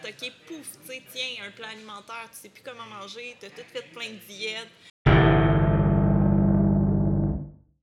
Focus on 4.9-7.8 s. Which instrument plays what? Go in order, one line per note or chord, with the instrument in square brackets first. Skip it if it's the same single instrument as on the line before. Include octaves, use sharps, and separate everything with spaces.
[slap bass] G1 C2 A2 E3